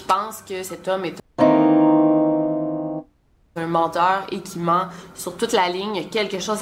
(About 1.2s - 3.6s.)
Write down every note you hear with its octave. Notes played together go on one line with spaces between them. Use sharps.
D#3 E3 A#3 C4 D#4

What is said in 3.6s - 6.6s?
un menteur et qui ment sur toute la ligne. Il y a quelque chose